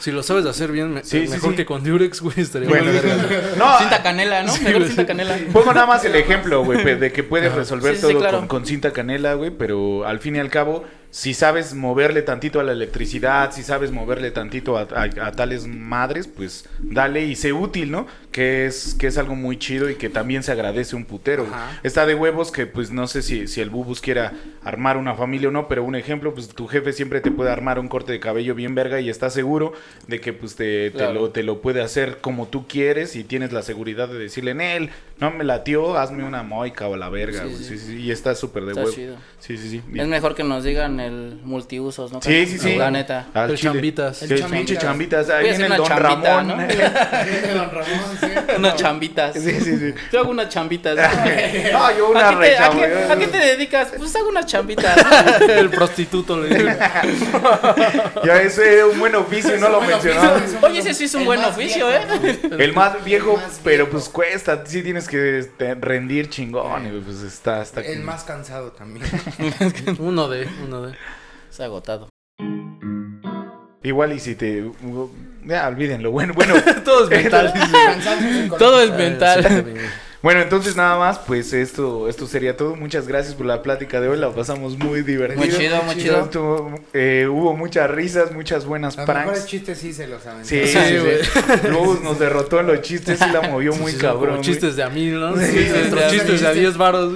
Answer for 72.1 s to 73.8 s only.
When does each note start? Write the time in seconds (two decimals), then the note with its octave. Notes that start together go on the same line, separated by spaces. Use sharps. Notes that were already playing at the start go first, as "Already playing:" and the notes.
72.40 D#3 G#3
72.82 G#2
73.24 G3 A#3 E4